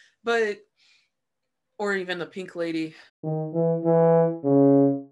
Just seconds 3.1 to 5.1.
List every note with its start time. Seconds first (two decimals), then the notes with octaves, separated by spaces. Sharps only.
3.23 D#3
3.53 E3
3.84 E3
4.43 C#3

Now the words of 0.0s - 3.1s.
but or even the pink lady